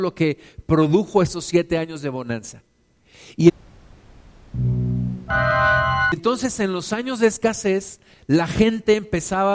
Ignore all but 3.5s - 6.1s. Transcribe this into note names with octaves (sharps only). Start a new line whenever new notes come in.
B1 B2
E1 C2 D#5 E5 G5 C6 F#6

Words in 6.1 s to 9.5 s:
entonces en los años de escasez, la gente empezaba